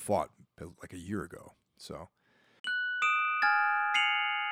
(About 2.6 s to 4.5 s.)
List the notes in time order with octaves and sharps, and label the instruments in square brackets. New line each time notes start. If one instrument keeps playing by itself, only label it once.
[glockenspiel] F#6 F#7
D#6 D7 E7
G#5 F6 G#6 A6
C7 C#7 D#7 F7 F#7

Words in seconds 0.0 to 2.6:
fought like a year ago. So,